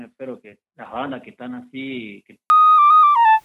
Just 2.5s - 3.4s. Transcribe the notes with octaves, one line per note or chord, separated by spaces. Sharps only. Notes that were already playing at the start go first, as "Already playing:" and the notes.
Already playing: D#6
D6
D#6
D6
A#5
A5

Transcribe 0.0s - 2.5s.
espero que las bandas que están así, que,